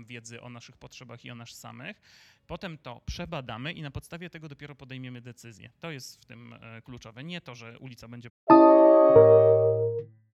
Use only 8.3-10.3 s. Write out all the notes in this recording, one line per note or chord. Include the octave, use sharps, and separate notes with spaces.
C#4 E4 G4 C#5 D#5 A5 D#6
A2 A#4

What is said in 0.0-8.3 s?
wiedzy o naszych potrzebach i o nas samych. Potem to przebadamy i na podstawie tego dopiero podejmiemy decyzję. To jest w tym e, kluczowe. Nie to, że ulica będzie